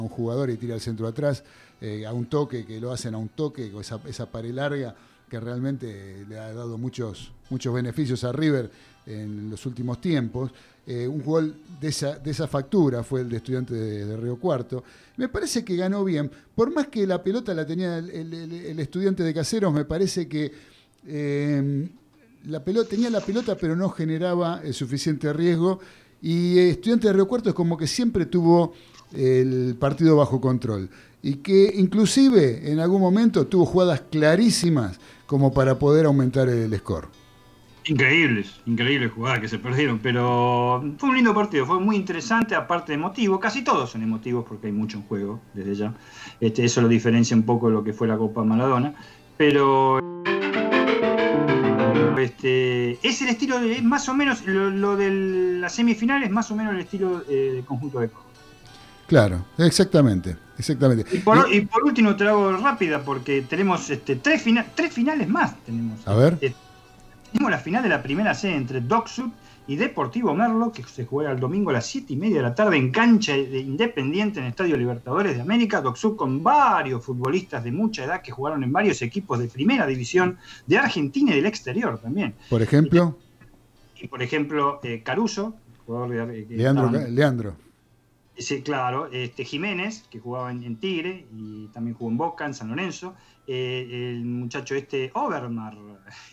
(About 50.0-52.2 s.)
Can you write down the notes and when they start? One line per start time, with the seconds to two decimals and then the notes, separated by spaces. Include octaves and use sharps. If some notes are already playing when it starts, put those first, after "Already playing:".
Already playing: F3
50.26 G3 F4
50.41 D4
50.52 C4
50.56 A3 D4
50.71 C4 F4
50.87 A#3 A4
51.02 A3 G4
51.17 A#3 E4
51.33 D3
51.48 C3 E4
51.63 A2 G4
51.78 A#2 C5
51.94 D3 A#4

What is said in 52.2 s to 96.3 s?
este, es el estilo, de, es más o menos, lo, lo de la semifinal es más o menos el estilo eh, de conjunto de Córdoba. Claro, exactamente, exactamente. Y por, y por último te lo hago rápida porque tenemos este, tres, fina- tres finales más. Tenemos. A ver. Eh, tenemos la final de la primera serie entre Doc Sud y Deportivo Merlo, que se juega el domingo a las 7 y media de la tarde en cancha de Independiente en el Estadio Libertadores de América. Doc Sud con varios futbolistas de mucha edad que jugaron en varios equipos de primera división de Argentina y del exterior también. Por ejemplo, Y por ejemplo, eh, Caruso, jugador de. eh, Leandro. estaban- Leandro. Sí, claro. Este, Jiménez, que jugaba en, Tigre y también jugó en Boca, en San Lorenzo. Eh, el muchacho este, Overmar,